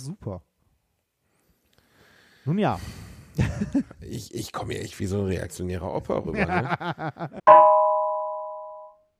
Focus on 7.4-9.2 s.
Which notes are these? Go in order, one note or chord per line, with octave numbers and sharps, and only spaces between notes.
D#5 G#5 B5 C6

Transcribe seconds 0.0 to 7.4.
super. Nun ja, ich, ich komme mir echt wie so ein reaktionärer Opa rüber. Ne?